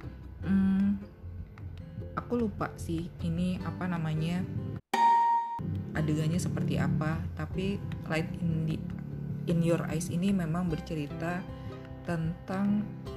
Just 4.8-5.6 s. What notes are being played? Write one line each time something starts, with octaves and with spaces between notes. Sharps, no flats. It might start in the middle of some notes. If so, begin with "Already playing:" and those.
A#5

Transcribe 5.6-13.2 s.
adegannya seperti apa. Tapi Light in the in Your Eyes ini memang bercerita tentang